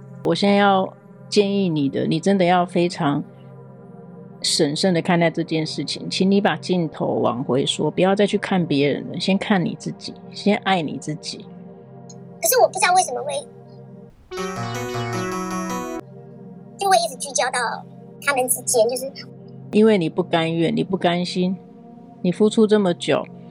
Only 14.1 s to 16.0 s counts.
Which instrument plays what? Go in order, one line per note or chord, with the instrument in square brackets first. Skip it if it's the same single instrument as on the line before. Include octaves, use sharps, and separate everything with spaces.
[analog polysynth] F#4
[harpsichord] F#3 [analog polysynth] G4
[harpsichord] A#2
[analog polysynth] F#4
[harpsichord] B3
[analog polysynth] F#4
[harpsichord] A#2
[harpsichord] F#3 [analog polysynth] E4
[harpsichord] F#3
F#3
B3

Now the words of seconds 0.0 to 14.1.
我现在要。建议你的，你真的要非常审慎的看待这件事情，请你把镜头往回说，不要再去看别人了，先看你自己，先爱你自己。可是我不知道为什么会